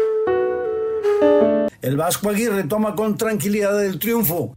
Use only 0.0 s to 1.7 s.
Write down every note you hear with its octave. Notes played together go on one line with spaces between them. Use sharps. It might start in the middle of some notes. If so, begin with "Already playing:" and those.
Already playing: A4
F#4 B4
A4
G#4
D4
A3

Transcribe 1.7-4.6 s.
El Vasco Aguirre toma con tranquilidad el triunfo.